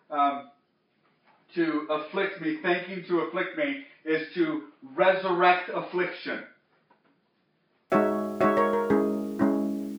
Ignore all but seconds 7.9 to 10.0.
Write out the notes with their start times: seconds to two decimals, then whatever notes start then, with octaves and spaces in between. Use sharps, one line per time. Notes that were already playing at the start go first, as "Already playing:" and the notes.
7.92 G#3 D#4 F#4 C#5 E5
8.41 G#3 D#4 F#4 C#5 E5
8.57 A#4 C#5
8.73 A#4
8.90 G#3 C#4 E4 G#4
9.39 G#3 C#4 E4